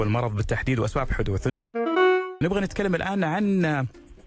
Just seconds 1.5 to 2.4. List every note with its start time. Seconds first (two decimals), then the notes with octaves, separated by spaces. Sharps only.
1.75 A#3
1.86 E4
1.96 F#4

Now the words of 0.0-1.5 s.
هو المرض بالتحديد وأسباب حدوثه.